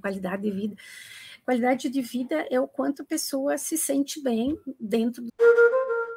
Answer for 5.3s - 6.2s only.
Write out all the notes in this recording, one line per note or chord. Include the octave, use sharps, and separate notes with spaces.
A#4
A#4
C5
A#4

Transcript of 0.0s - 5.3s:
a qualidade de vida. Qualidade de vida é o quanto a pessoa se sente bem dentro do